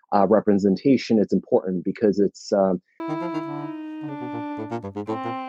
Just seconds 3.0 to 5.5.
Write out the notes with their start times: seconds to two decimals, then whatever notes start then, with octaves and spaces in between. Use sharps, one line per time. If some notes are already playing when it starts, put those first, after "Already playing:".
Already playing: E4
3.09 D#3
3.21 F3
3.34 D#3
3.46 D3
3.58 D#4
4.02 D3
4.08 C#3 D4
4.21 B2
4.33 A#2
4.58 A2
4.71 A#2
4.83 G2
4.96 G#2
5.08 A2 C4
5.24 A#2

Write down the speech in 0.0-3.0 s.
uh, representation, it's important because it's um,